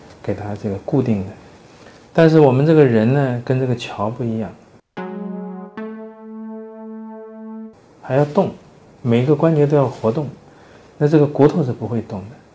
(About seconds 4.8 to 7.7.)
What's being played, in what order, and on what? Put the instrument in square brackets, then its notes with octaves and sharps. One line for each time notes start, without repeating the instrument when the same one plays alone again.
[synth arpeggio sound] F#3 G#3
A3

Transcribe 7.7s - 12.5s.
还要动，每一个关节都要活动。那这个骨头是不会动的，